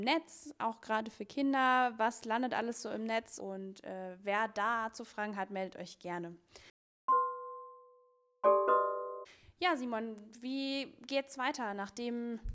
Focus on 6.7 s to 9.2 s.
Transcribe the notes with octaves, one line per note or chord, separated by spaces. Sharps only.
B4 C6
G4 A4 A#4 D5 G#5 C6
F#4 A#4 B4 D#5 C6 D#6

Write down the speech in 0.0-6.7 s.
Netz, auch gerade für Kinder. Was landet alles so im Netz? Und äh, wer da zu fragen hat, meldet euch gerne.